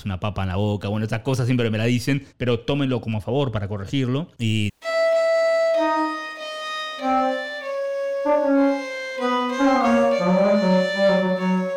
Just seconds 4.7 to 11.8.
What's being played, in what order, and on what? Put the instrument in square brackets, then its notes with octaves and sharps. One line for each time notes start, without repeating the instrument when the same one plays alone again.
[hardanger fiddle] E5
E5
[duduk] D#4 [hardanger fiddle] D#5
[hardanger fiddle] D#5
[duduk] C4 [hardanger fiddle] D5
[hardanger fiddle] C#5
[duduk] D4
C#4
[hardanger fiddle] C5
[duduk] B3 [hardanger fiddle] B4
[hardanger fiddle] C5
[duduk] C#4
C4
B3
[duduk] A#3 [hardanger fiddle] C#5
[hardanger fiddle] D5
[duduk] F3
F#3
G3
G#3
F#3
G3
F#3
F#3
[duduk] F#3 [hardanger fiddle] C#5